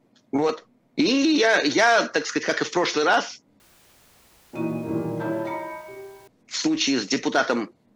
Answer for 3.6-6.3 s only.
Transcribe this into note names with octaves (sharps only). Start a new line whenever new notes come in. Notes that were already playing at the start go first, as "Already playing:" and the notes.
A#2 E3 D#4 F#4 D#7
A#2 D#3 E3 G3 A#3
E4 F4 C#5 A5 G6
D#5 A#5 B5 C#7
G4